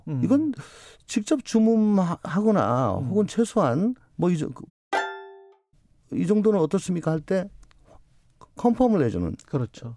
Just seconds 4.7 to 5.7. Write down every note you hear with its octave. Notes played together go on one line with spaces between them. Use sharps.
G4 F5 A5